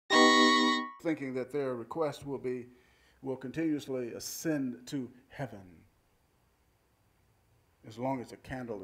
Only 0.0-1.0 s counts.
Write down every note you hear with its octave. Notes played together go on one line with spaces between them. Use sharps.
B3 D#4 G4 B5 C#6 A#6